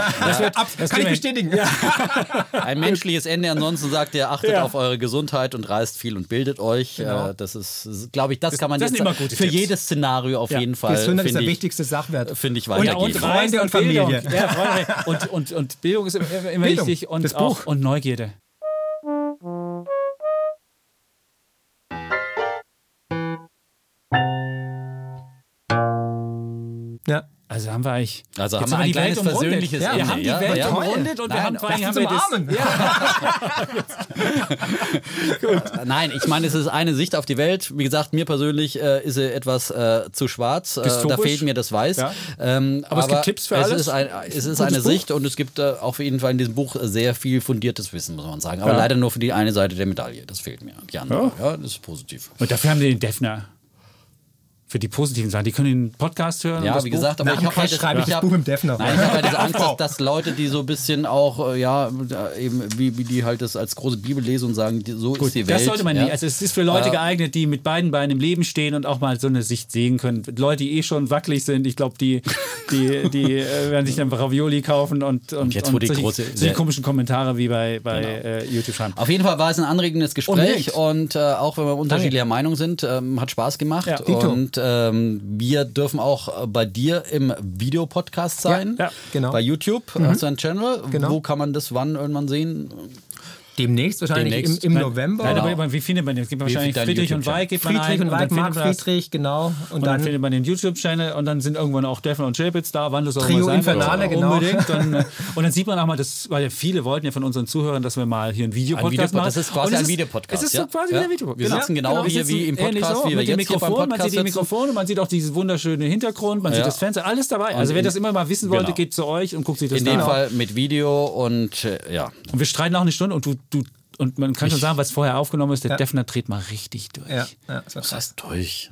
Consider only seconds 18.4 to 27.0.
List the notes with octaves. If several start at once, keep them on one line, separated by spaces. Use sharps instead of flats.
D#5
D4
F3
C#5
D#5
E2
C5 D#5 F6 A6 B6 C7
A4 A#4 D5 F5 G5
E3
C3 F#5 A6 F7
A#2